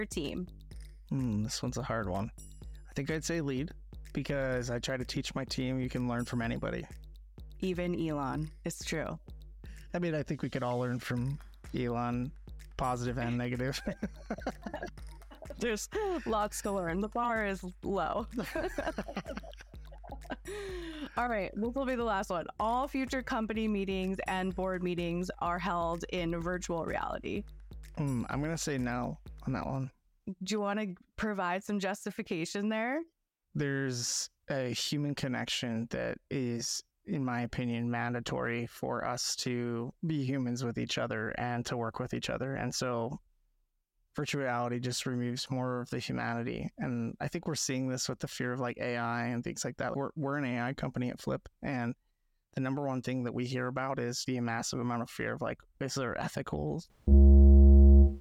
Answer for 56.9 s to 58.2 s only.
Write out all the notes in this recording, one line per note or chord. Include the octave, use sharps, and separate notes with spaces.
C#2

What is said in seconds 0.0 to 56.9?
team. Hmm, this one's a hard one. I think I'd say lead because I try to teach my team you can learn from anybody. Even Elon. It's true. I mean, I think we could all learn from Elon, positive and negative. There's lots to learn. The bar is low. All right, this will be the last one. All future company meetings and board meetings are held in virtual reality. Mm, I'm going to say no on that one. Do you want to provide some justification there? There's a human connection that is in my opinion, mandatory for us to be humans with each other and to work with each other. And so virtual reality just removes more of the humanity. And I think we're seeing this with the fear of like AI and things like that. We're, we're an AI company at Flip. And the number one thing that we hear about is the massive amount of fear of like, is there ethical